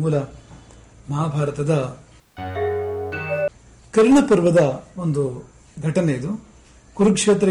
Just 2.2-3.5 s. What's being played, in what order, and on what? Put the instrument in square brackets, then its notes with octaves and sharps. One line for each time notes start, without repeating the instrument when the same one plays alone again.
[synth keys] F#2 F#5
[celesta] G#4 E5 F5
[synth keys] D#3 G4 C#7 [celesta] F#6 E7
[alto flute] D5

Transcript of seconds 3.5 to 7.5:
ಕರ್ಣ ಪರ್ವದ ಒಂದು ಘಟನೆ ಇದು. ಕುರುಕ್ಷೇತ್ರ